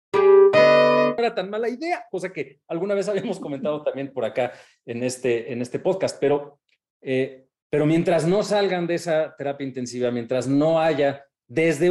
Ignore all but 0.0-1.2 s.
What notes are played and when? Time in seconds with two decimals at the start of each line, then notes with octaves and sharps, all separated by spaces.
0.14 G3 G4 G#4
0.53 D3 B3 D#5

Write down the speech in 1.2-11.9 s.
era tan mala idea, cosa que alguna vez habíamos comentado también por acá en este, en este podcast, pero, eh, pero mientras no salgan de esa terapia intensiva, mientras no haya desde